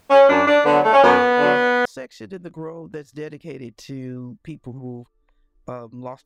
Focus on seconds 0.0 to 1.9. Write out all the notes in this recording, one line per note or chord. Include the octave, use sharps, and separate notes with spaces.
C#4
F#2 D4
D4
D3 F#3 B3
A3
C#4
F#2 B3
D3 F#3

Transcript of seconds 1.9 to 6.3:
section in the Grove that's dedicated to people who um, lost